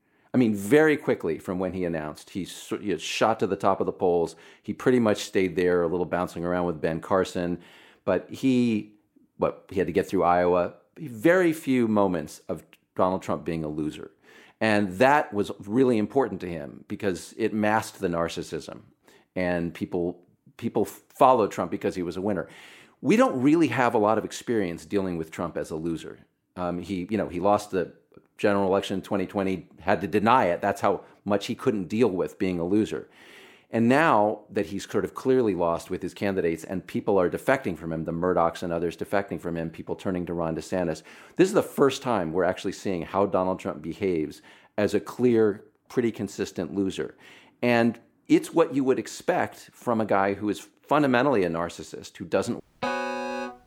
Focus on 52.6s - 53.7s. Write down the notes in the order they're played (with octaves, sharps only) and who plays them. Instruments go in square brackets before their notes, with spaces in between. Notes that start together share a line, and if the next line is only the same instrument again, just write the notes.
[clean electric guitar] B3 F#4 [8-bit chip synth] C5 C#5 G#5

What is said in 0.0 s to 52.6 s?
I mean, very quickly from when he announced, he, he shot to the top of the polls. He pretty much stayed there, a little bouncing around with Ben Carson, but he, what he had to get through Iowa. Very few moments of Donald Trump being a loser. And that was really important to him because it masked the narcissism. And people people followed Trump because he was a winner. We don't really have a lot of experience dealing with Trump as a loser. Um, he, you know, he lost the general election in 2020, had to deny it. That's how much he couldn't deal with being a loser. And now that he's sort of clearly lost with his candidates and people are defecting from him, the Murdochs and others defecting from him, people turning to Ron DeSantis, this is the first time we're actually seeing how Donald Trump behaves as a clear, pretty consistent loser. And it's what you would expect from a guy who is fundamentally a narcissist, who doesn't